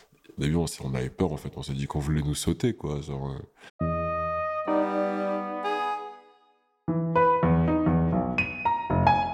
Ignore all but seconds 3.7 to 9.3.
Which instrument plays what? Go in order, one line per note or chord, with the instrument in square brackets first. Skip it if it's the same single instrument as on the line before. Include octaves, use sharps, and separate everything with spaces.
[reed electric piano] E2 [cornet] D#5
[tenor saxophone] G3 [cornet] B3 [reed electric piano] D#4 D5
[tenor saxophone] G#4
[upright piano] E3
B4
E2
D#4
E2
B1
D#7
A#5
F1
G#5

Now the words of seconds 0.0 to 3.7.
Au début, on, on avait peur, en fait. On s'est dit qu'on voulait nous sauter, quoi. Euh.